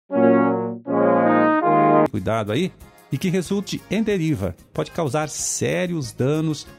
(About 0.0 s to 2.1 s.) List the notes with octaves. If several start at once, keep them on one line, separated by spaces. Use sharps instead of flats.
A#2 F#3 C#4
A#2 F3 G#3 C#4
D#4
D#2 D#3 G#3 F4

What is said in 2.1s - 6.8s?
cuidado aí, e que resulte em deriva. Pode causar sérios danos